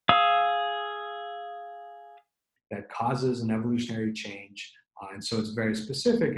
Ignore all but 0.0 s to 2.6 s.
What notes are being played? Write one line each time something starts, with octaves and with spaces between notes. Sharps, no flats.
G#4 F5 D#6 E6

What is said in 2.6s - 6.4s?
that causes an evolutionary change. Uh, and so it's very specific.